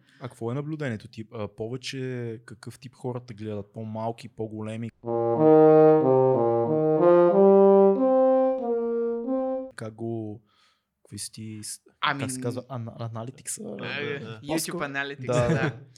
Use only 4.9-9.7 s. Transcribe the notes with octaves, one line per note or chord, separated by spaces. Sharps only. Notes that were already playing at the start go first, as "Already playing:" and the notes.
A#2
D#3
C3
A#2
D#3
F3
G3
C4
A#3
C4